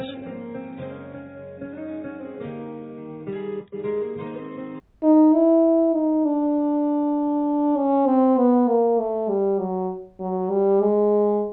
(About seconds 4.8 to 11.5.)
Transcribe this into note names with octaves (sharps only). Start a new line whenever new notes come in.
D#4
E4
D#4
D4
C#4
C4
B3
A#3
A3
G3
F#3
F#3
G3
G#3